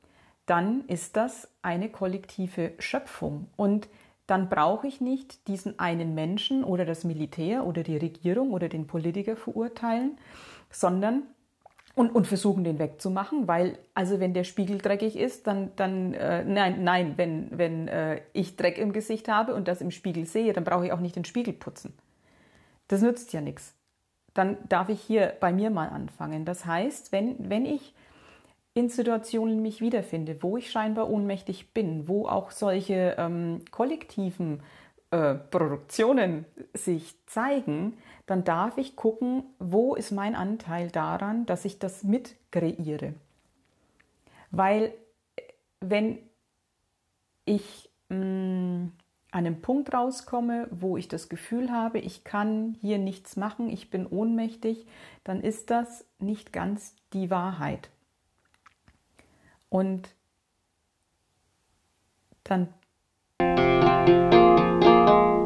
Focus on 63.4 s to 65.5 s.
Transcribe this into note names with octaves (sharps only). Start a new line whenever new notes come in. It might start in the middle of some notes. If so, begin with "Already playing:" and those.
Already playing: F3 C4
C3
F3 C4
F3
A#3 F4 G#4
F3
A#3 F4 G#4
G#3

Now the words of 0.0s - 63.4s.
dann ist das eine kollektive Schöpfung. Und dann brauche ich nicht diesen einen Menschen oder das Militär oder die Regierung oder den Politiker verurteilen, sondern und, und versuchen, den wegzumachen, weil, also wenn der Spiegel dreckig ist, dann, dann äh, nein, nein, wenn, wenn äh, ich Dreck im Gesicht habe und das im Spiegel sehe, dann brauche ich auch nicht den Spiegel putzen. Das nützt ja nichts. Dann darf ich hier bei mir mal anfangen. Das heißt, wenn, wenn ich in Situationen mich wiederfinde, wo ich scheinbar ohnmächtig bin, wo auch solche ähm, kollektiven äh, Produktionen sich zeigen, dann darf ich gucken, wo ist mein Anteil daran, dass ich das mit kreiere. Weil wenn ich mh, mm, an einem Punkt rauskomme, wo ich das Gefühl habe, ich kann hier nichts machen, ich bin ohnmächtig, dann ist das nicht ganz die Wahrheit. Und dann